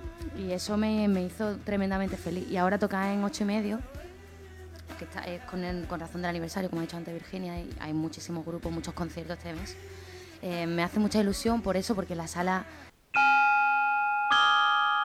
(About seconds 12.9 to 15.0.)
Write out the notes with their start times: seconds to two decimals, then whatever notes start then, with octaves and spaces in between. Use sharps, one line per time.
13.14 G#5 F6 D#7 E7
14.31 D6 D#6 F6 G#6 G7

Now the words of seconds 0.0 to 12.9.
y eso me, me, hizo tremendamente feliz. Y ahora tocar en ocho y medio, que está, es con, con, razón del aniversario, como ha dicho antes Virginia, y hay muchísimos grupos, muchos conciertos este mes. Eh, me hace mucha ilusión por eso, porque la sala,